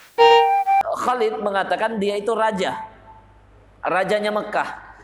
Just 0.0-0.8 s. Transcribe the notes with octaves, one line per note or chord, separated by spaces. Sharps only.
A#4 G5
G5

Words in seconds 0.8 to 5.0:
Khalid mengatakan dia itu raja. Rajanya Mekah.